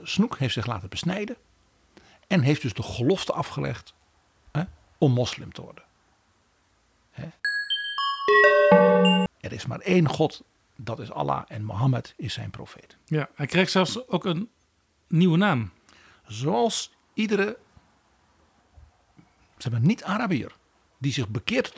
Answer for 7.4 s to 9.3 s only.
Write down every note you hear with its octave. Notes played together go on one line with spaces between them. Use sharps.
G#6
G7
C#6
G#4
D5
F#3
F7